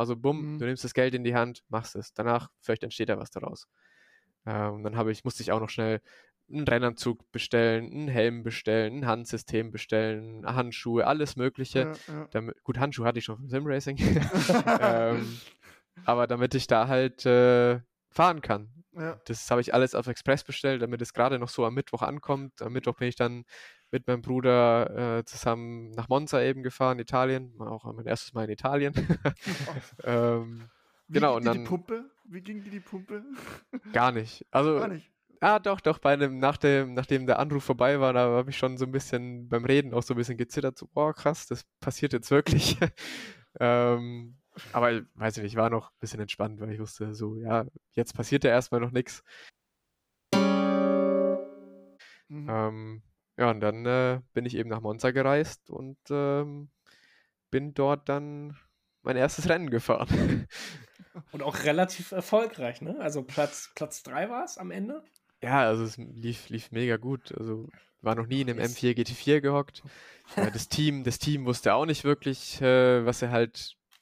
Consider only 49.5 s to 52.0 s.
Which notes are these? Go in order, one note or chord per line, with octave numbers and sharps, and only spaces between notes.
G3 C#4 G4 G#4 C#5 D5